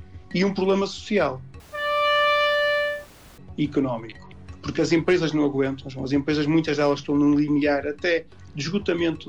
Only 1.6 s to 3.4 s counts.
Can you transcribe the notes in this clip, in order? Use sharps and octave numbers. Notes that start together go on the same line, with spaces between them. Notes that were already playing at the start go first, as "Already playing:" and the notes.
D5